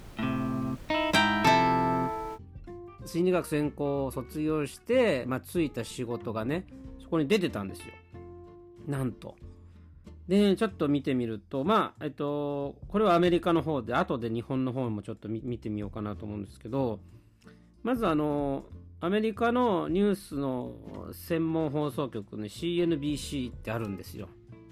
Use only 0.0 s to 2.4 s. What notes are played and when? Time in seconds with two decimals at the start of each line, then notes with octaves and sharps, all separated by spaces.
0.19 A2 C3
0.90 D#4 E4
1.13 G#2 E4 G5 A#5
1.44 C3 F3 E4 A4